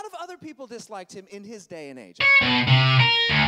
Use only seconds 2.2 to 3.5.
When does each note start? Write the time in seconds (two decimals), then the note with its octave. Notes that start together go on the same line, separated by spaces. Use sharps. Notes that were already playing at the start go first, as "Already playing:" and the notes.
2.21 C#5
2.42 B2
2.68 C3
3.00 A#4
3.29 D2